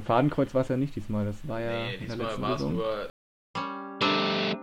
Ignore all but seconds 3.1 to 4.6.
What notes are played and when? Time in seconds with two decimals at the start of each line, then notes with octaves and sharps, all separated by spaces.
3.55 G3 C#4
4.01 G3 A3 C4 D4 A#5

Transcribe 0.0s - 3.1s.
Fadenkreuz war es ja nicht diesmal, das war ja. Nee, diesmal war es nur.